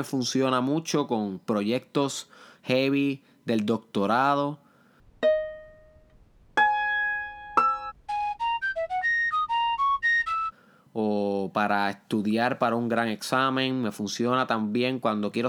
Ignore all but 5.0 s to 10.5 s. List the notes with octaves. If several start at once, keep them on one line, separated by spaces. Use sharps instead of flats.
D#5
G#5
E6
G#5
A#5
G6
E5
F#5
A#6
D#6
A#5
C#6
A#6
E6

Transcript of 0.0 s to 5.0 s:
funciona mucho con proyectos heavy del doctorado